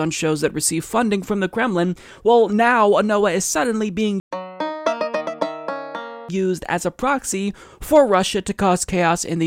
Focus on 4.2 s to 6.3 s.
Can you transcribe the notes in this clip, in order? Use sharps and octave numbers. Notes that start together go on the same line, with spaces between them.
F#3
D#4
A#3 E5
D#5
D#3 D#5
E5
D#3 E5
C#4
A#3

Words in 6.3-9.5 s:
used as a proxy for Russia to cause chaos in the